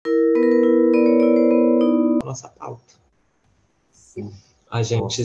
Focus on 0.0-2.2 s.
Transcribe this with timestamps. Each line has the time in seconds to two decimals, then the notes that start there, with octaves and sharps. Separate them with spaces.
0.05 E4 A#4
0.35 B3 B4
0.43 A#4
0.51 B4
0.63 E4
0.94 B3 D5
1.06 C#5
1.20 E4 D5
1.36 C5
1.51 B3
1.81 D#4 D5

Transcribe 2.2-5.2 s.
a nossa pauta. Sim. A gente